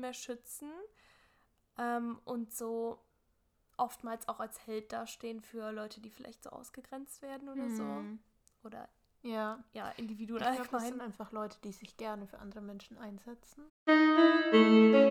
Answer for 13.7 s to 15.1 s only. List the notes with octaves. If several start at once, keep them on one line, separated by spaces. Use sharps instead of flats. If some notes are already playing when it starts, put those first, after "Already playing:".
D#4
E4
A3
C#4